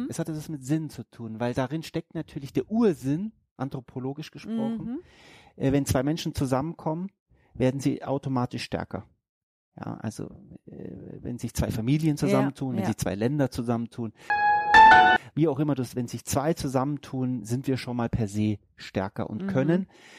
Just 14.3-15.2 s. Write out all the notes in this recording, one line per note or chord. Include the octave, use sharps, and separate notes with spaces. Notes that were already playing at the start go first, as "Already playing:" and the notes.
Already playing: G#5 G#6
A5 A6
F#5 F#6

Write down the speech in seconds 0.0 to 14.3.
Mhm. Es hat etwas mit Sinn zu tun, weil darin steckt natürlich der Ursinn, anthropologisch gesprochen. Mhm. äh, wenn zwei Menschen zusammenkommen, werden sie automatisch stärker. Ja, also äh, wenn sich zwei Familien zusammentun, Ja, wenn ja. sich zwei Länder zusammentun,